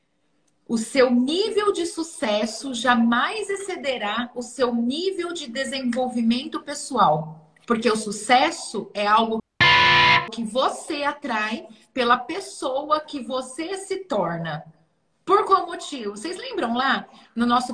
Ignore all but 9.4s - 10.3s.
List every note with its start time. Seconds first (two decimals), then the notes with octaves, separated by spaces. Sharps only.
9.61 F4 B4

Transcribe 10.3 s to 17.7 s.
que você atrai pela pessoa que você se torna. Por qual motivo? Vocês lembram lá no nosso